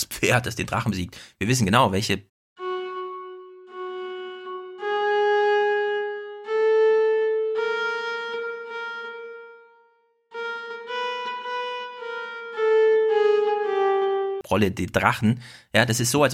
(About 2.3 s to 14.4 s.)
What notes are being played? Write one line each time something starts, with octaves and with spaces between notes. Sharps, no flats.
F#4
F#4
G#4
A4
A#4
A#4
A#4
B4
B4
A#4
A4
G#4
G4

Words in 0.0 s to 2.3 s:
Pferd, das den Drachen besiegt. Wir wissen genau, welche